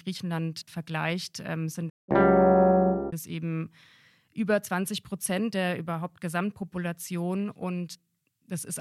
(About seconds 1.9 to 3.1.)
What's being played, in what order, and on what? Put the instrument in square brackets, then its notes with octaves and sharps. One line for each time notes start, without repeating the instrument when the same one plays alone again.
[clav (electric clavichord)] C#2 G3 [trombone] F#3